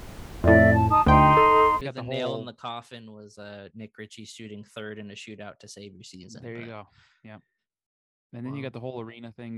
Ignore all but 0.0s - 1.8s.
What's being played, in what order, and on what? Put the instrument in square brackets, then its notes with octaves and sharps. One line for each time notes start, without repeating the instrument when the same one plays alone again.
[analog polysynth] F2 A2 [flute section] D5 E5
[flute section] A5
D#4 A5 D#6
[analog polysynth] D2 G5 [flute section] D#4 C6
[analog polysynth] A4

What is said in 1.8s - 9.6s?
got the, the nail whole- in the coffin was uh, Nick Ritchie shooting third in a shootout to save your season. There you go. Yep. And then you got the whole arena thing